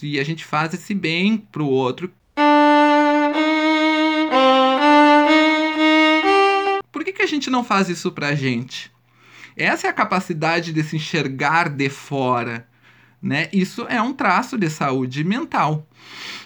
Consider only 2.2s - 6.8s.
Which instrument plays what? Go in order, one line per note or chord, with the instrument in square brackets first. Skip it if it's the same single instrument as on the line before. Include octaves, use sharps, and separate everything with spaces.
[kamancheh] D4
D#4
C4
D4
D#4
D#4
G4